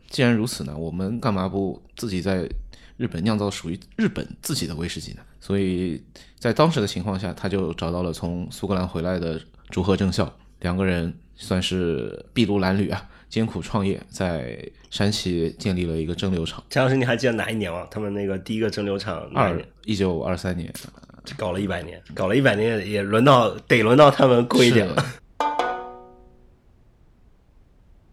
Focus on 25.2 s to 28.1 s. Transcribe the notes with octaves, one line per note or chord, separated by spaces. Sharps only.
D4
F#3 B3 F#4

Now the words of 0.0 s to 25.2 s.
既然如此呢，我们干嘛不自己在日本酿造属于日本自己的威士忌呢？所以在当时的情况下，他就找到了从苏格兰回来的竹贺正孝，两个人算是筚路蓝缕啊。艰苦创业，在山崎建立了一个蒸馏厂。陈老师，你还记得哪一年吗？他们那个第一个蒸馏厂二一九二三年，搞了一百年，搞了一百年也轮到得轮到他们贵一点了。